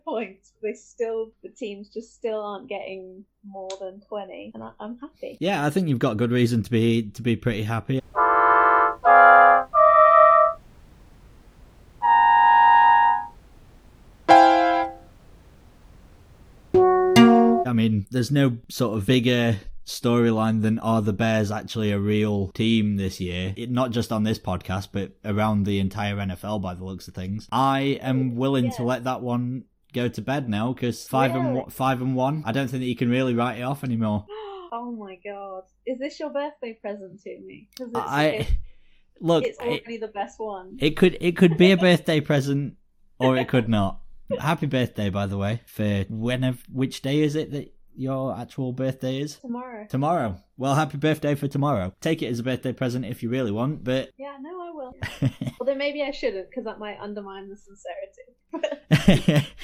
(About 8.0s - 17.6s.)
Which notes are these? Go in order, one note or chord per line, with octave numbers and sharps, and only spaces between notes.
E4 F4 G4 A4 B4 D5
C4 G#4 B4 D5 F5
D#5 E5 D6
B3 G#5 A#5
E4 C5 F5 G5 G#5
F#4
A#3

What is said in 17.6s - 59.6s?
I mean, there's no sort of bigger storyline than are the Bears actually a real team this year? It, not just on this podcast, but around the entire NFL by the looks of things. I am willing to let that one go to bed now because five and one, five and one. I don't think that you can really write it off anymore. Oh my god. Is this your birthday present to me? 'Cause it's, I look. it's It, already the best one. it could it could be a birthday present or it could not. Happy birthday, by the way, for whenever. Which day is it that your actual birthday is? Tomorrow. Tomorrow. Well, happy birthday for tomorrow. Take it as a birthday present if you really want, but Yeah, no, I will. Well, then maybe I shouldn't, because that might undermine the sincerity.